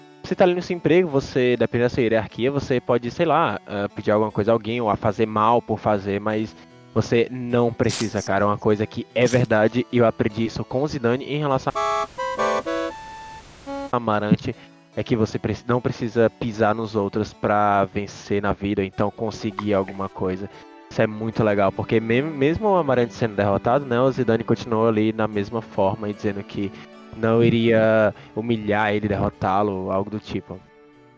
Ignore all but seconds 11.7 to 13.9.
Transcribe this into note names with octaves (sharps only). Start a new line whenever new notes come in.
G#4 E5 C#6 D6
C5 B5
A3 G4 B4 C5 D5 C#6
E4 B4 C#5
A5
C#4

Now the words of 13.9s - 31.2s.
a Amarante é que você não precisa pisar nos outros para vencer na vida, ou então conseguir alguma coisa. Isso é muito legal, porque mesmo, mesmo o Amarante sendo derrotado, né, o Zidane continuou ali na mesma forma e dizendo que não iria humilhar ele, derrotá-lo, algo do tipo.